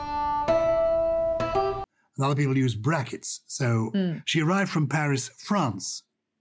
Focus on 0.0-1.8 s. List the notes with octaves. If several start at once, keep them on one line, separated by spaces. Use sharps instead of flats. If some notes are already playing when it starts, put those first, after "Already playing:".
Already playing: D4
E4
E4
G4